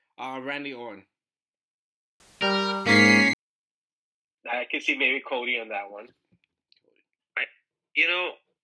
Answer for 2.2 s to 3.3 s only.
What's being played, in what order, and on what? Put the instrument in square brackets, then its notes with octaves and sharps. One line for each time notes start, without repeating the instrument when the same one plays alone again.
[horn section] G3 [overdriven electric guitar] A#4
[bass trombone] G#2 [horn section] A#3 [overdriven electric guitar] C#4 [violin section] B6 C7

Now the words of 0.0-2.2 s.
Uh, Randy Orton.